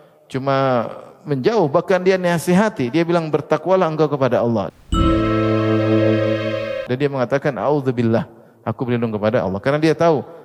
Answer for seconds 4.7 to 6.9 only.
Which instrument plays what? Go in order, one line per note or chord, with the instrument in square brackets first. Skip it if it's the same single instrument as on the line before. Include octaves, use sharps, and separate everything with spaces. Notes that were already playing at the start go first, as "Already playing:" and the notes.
[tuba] A2 [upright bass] E4 [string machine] C5 C#5 D#5 [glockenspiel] E6 F#7